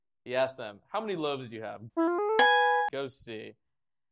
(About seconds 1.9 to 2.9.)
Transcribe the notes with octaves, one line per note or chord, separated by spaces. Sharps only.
E4
F4
G#4
A4
B4 G#5